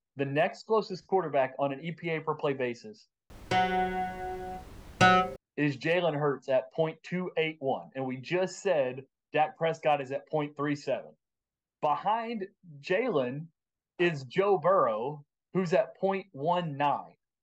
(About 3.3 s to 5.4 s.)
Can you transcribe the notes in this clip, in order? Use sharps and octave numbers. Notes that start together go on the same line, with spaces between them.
F#3
F#3